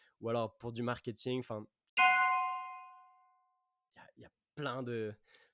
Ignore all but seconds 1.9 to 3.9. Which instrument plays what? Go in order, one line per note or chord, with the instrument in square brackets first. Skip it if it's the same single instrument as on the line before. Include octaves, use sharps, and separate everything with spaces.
[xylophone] F#5 C6 F#6 C7 D#7 F7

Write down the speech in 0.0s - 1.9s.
Ou alors pour du marketing enfin